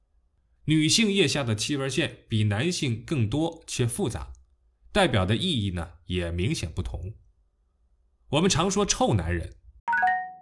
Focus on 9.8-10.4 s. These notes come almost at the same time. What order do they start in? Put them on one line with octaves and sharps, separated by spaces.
A#5 F#6 G#6 F#5 A#6